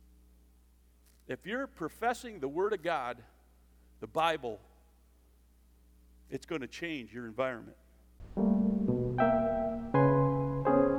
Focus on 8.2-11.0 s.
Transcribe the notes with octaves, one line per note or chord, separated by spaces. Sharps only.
G3 A3 A#3
B2
A#3 E5 G5
C#3 B4 G#5 C6
B3 C#4 G#4 C5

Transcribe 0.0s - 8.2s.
If you're professing the Word of God, the Bible, it's going to change your environment,